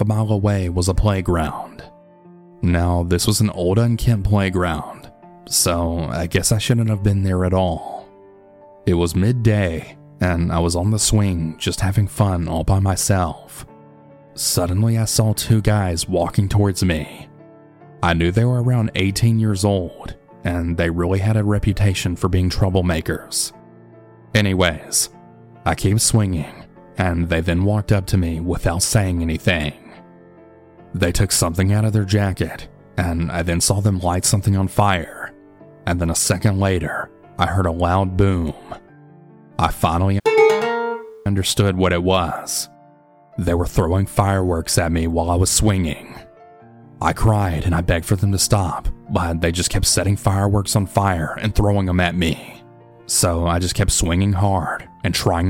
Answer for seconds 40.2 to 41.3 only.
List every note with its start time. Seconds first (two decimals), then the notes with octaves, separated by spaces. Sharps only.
40.26 A4
40.38 G#4
40.50 G#3
40.61 A#3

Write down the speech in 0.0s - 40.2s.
mile away was a playground. Now, this was an old unkempt playground, so I guess I shouldn't have been there at all. It was midday, and I was on the swing just having fun all by myself. Suddenly, I saw two guys walking towards me. I knew they were around 18 years old, and they really had a reputation for being troublemakers. Anyways, I keep swinging, and they then walked up to me without saying anything. They took something out of their jacket, and I then saw them light something on fire. And then a second later, I heard a loud boom. I finally